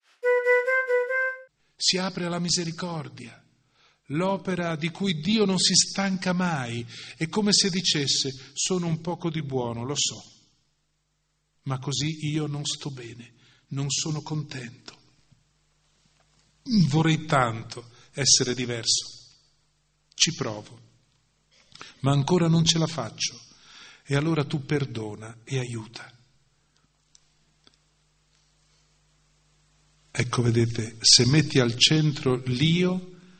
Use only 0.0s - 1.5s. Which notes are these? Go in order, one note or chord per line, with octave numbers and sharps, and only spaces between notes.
B4
B4
C5
B4
C5